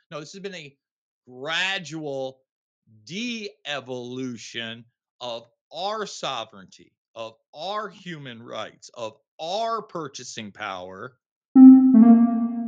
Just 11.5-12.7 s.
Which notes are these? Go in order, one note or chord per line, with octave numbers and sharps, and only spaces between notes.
C4
A3
A#3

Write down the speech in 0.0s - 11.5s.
No, this has been a gradual de evolution of our sovereignty, of our human rights, of our purchasing power